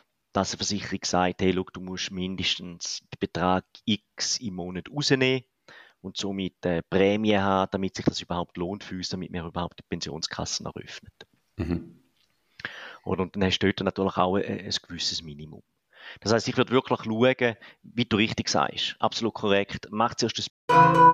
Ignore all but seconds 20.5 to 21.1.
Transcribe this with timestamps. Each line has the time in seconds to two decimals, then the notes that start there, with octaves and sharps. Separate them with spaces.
20.69 E2 C#3 E3 B4
20.83 C5
20.94 B4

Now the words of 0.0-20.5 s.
dass eine Versicherung sagt, hey, look, du musst mindestens den Betrag X im Monat rausnehmen und somit äh, Prämie haben, damit sich das überhaupt lohnt für uns, damit wir überhaupt die Pensionskassen eröffnen. Mhm. Und, und dann hast du dort natürlich auch ein, ein gewisses Minimum. Das heißt, ich würde wirklich schauen, wie du richtig sagst, absolut korrekt, mach zuerst das